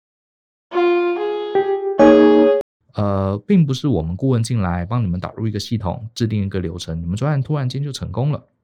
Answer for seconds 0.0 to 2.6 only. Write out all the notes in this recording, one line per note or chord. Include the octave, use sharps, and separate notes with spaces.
F4
G#4
G4
A#3 D#4 G#4 C#5 G#5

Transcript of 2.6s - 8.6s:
呃，并不是我们顾问进来帮你们导入一个系统，制定一个流程，你们专案突然间就成功了，